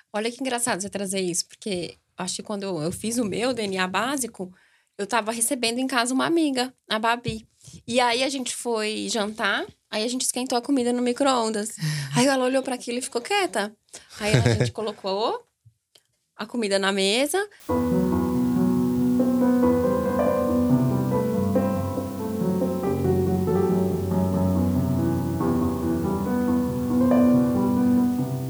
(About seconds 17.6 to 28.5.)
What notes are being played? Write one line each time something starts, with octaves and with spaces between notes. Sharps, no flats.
E2 B4
F#3
E2
B2
F#3
B2
B2
C4
B3 C5
E2 B4
G3 C5
B3 C5
D5
B3 C5
E2
C3
G3
A3 B4
G2
C4
G2
C4
A3
F#3
C4
F#1 G4
F#3 F#4
F#3 F#4
F#3 A4
G4
A4
F#2
F#2
F#2
F#2
E2
C3
E3
E3
E2 G4
E2
E3
G3
B3
E2
B2
E2
C5
B3 D5
B2
G3
B3
B3
C3